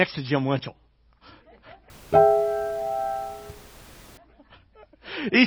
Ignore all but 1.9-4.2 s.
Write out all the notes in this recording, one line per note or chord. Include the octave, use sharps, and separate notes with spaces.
G#4 E5 G5